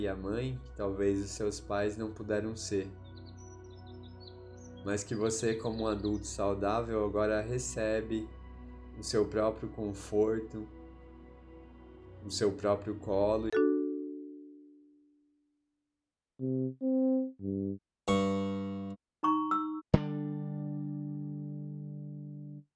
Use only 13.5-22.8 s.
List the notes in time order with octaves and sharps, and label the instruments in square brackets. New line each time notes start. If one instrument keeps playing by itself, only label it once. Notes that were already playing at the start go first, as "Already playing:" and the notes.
[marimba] D4 F#4 A4
[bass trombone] C3
C4
G2
[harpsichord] G2 C#6
[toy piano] D#4 A#5 C#6
E6
[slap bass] D3 G3 C#4 D4